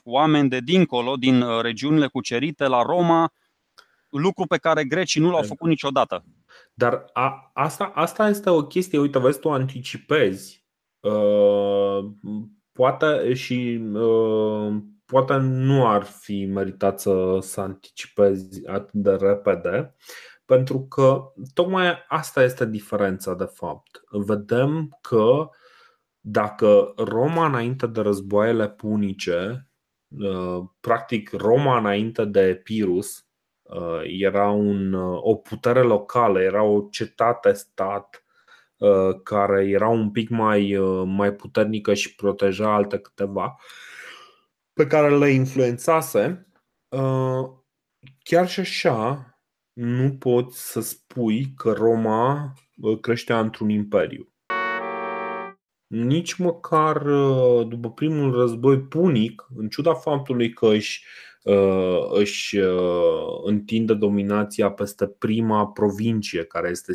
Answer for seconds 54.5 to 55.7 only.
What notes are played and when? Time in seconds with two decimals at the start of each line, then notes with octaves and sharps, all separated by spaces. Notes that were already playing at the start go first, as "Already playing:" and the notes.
Already playing: A2 F#3 A#3 F#4
54.79 G4